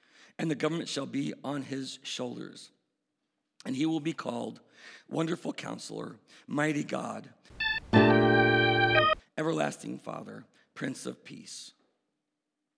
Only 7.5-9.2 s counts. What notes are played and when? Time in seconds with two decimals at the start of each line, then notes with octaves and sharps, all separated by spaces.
7.60 A5
7.93 A#2 A3 D4 G4 A5
8.10 G5
8.95 D#5